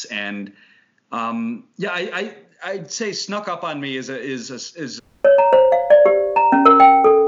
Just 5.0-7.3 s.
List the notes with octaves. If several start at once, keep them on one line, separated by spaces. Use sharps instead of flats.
C#5
A#5
C5
F5
D5
G4
A#5
C#4
A#4
G5
A4